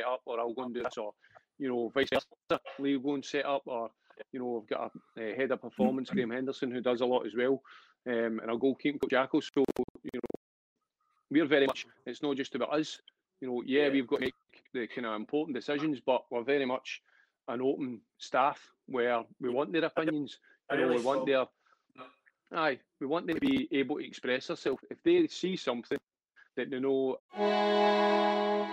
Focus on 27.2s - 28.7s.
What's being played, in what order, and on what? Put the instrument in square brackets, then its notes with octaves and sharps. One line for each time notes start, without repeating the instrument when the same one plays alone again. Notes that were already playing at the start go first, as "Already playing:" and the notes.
[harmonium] G#3 [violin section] E4 F#4 G#4